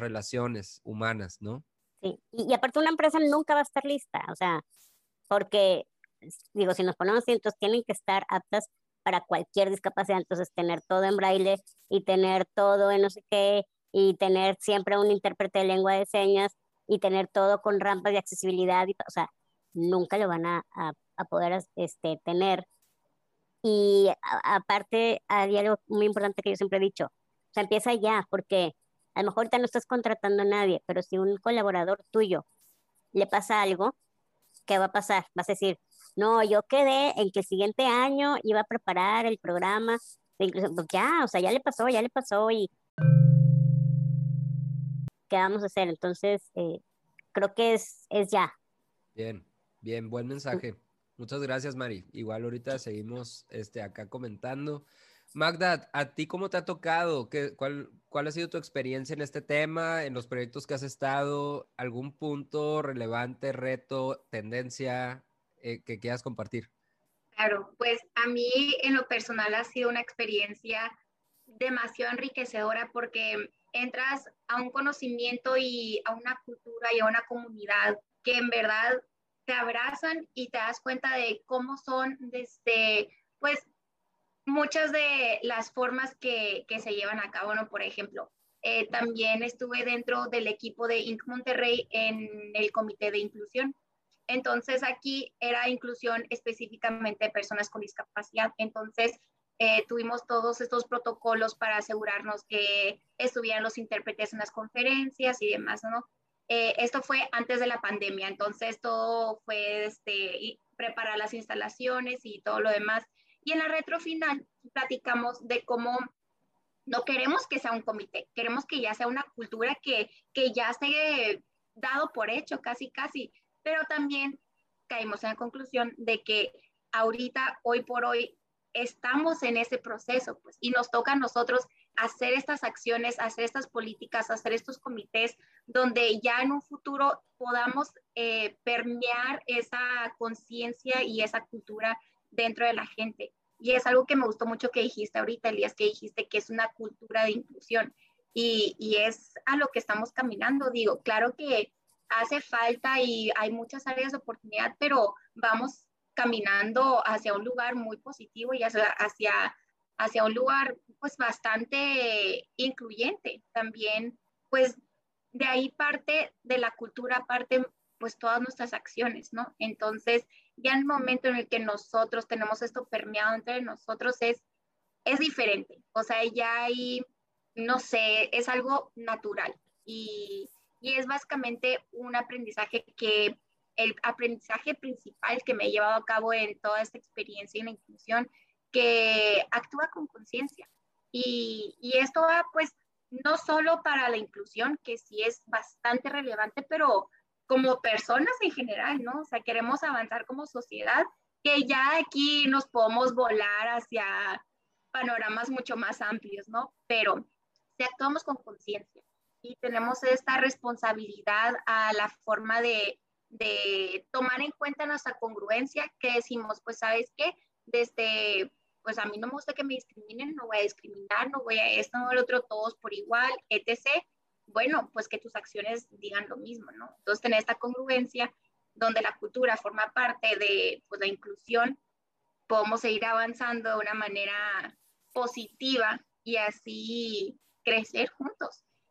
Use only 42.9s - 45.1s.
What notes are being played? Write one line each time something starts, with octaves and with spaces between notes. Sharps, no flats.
C3 D#3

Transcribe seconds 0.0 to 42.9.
relaciones humanas, ¿no? Sí, y, aparte una empresa nunca va a estar lista, o sea, porque, digo, si nos ponemos cientos, tienen que estar aptas para cualquier discapacidad, entonces tener todo en braille y tener todo en no sé qué, y tener siempre un intérprete de lengua de señas y tener todo con rampas de accesibilidad, y, o sea, nunca lo van a, poder este, tener. Y aparte, hay algo muy importante que yo siempre he dicho, o sea, empieza ya, porque a lo mejor ahorita no estás contratando a nadie, pero si un colaborador tuyo le pasa algo, ¿qué va a pasar? Vas a decir, no, yo quedé en que el siguiente año iba a preparar el programa de. Pues ya, o sea, ya le pasó, ya le pasó y